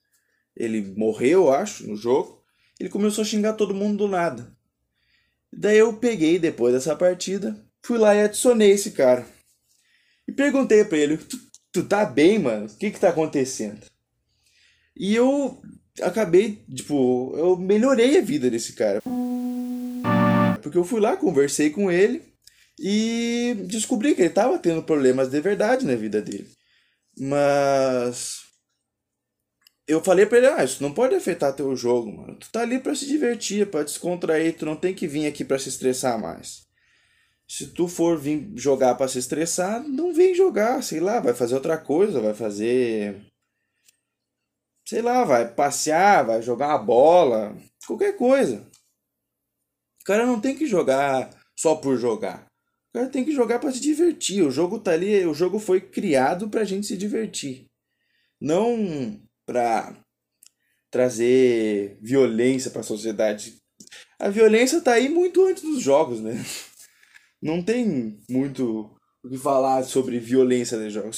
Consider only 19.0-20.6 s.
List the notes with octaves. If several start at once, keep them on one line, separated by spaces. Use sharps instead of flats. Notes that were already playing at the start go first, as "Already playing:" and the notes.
B3
A#2 F#3 D4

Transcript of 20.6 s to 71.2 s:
Porque eu fui lá, conversei com ele e descobri que ele estava tendo problemas de verdade na vida dele. Mas eu falei para ele, ah, isso não pode afetar teu jogo, mano. Tu tá ali para se divertir, para descontrair, tu não tem que vir aqui para se estressar mais. Se tu for vir jogar para se estressar, não vem jogar, sei lá, vai fazer outra coisa, vai fazer sei lá, vai passear, vai jogar uma bola, qualquer coisa. O cara não tem que jogar só por jogar cara tem que jogar para se divertir. O jogo tá ali, o jogo foi criado pra gente se divertir. Não pra trazer violência para a sociedade. A violência tá aí muito antes dos jogos, né? Não tem muito o que falar sobre violência nos jogos.